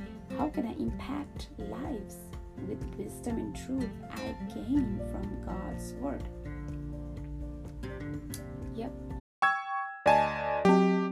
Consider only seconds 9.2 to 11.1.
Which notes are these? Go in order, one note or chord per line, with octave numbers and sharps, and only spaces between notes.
G5 C#6 E6 G#6
D2 D5 D#5 G#5 A5
F#3 C4 G4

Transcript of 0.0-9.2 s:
How can I impact lives with wisdom and truth I gain from God's Word? Yep,